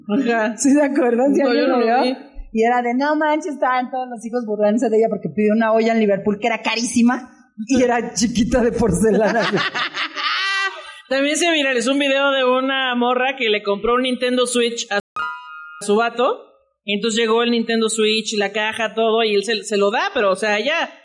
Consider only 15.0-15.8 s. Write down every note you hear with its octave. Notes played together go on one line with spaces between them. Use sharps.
B5 D#6 F6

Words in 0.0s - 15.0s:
Ajá. ¿Sí se acuerdan? ¿Sí No, alguien yo no lo lo vio? vi. Y era de, no manches, estaban todos los hijos burlándose de ella porque pidió una olla en Liverpool que era carísima y era chiquita de porcelana. También se viralizó un video de una morra que le compró un Nintendo Switch a